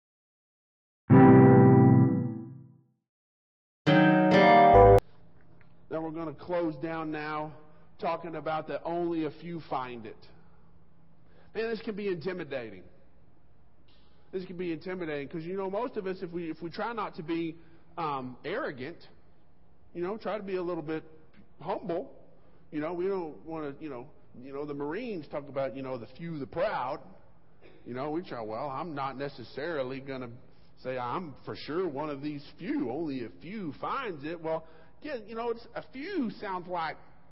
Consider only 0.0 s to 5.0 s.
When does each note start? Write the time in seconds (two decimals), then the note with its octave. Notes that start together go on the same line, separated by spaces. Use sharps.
1.10 A2 C3 E3 G3 B3 G4
3.87 D#3 F#3 G5
4.31 G3 A#3
4.73 G#1 G4 B4